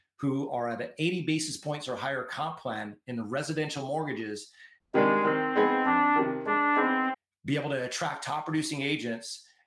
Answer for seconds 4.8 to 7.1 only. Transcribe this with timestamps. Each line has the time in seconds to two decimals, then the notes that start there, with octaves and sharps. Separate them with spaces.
4.94 C3 D#3 G3 G#3 D4
5.25 D#3 C4
5.55 G#3 B3 D#4 G#4
5.85 F2 D4
6.16 C3 D#3
6.46 G#3 D4
6.76 B3 C4 D#4 G#4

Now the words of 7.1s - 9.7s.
be able to attract top producing agents